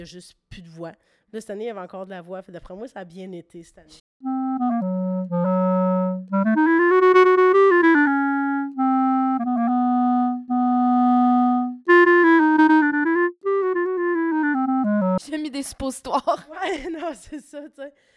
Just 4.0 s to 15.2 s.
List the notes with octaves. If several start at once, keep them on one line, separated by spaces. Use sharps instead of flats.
C4
B3
A#3
F#3
F3
F#3
G3
A3
D#4
E4
F4
F#4
F#4
F#4
F#4
F#4
G4
F4
E4
D4
C#4
C4
A#3
B3
A#3
B3
B3
F4
F4
E4
D#4
D#4
D#4
D4
D4
E4
F4
G4
F#4
F4
F#4
F4
E4
D#4
D4
C4
C4
G#3
F#3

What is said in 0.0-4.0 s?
juste plus de voix. Là, cette année, il y avait encore de la voix. D'après moi, ça a bien été cette année.